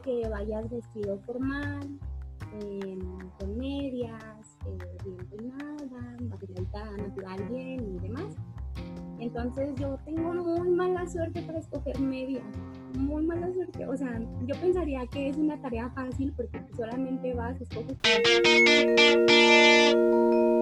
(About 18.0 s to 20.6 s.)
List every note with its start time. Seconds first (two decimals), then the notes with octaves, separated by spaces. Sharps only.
18.05 A3 A#4
18.25 A#3 F4
18.46 A#3 D#4
18.66 D4 D#5
18.88 A#4
18.98 D4
19.08 F4
19.29 A#3 D4
19.49 D#5
19.70 A#4
19.91 F4
20.12 A#3
20.32 D#5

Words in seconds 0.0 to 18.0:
que vayas vestido formal, em, con medias, eh, bien peinada, materialidad natural bien y demás. Entonces yo tengo muy mala suerte para escoger medias muy mala suerte. O sea, yo pensaría que es una tarea fácil porque solamente vas, escoges